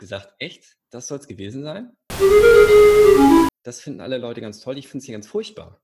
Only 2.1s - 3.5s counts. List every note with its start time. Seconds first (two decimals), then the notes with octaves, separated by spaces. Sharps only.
2.19 G4
2.29 G#4
2.42 A#4
2.54 G#4
2.67 G#4
3.04 G4
3.16 C#4
3.29 E4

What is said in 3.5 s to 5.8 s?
Das finden alle Leute ganz toll, ich finde es hier ganz furchtbar.